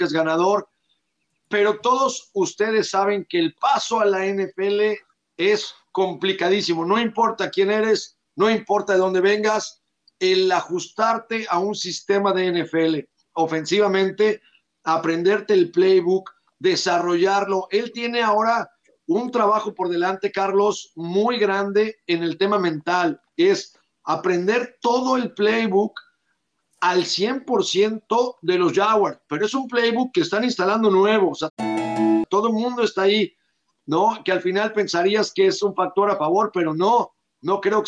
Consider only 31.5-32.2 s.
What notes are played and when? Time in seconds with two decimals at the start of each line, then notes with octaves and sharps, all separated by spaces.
31.58 A3 E4 F#5 A5
31.77 B2 E5 G#5
31.96 A3 E4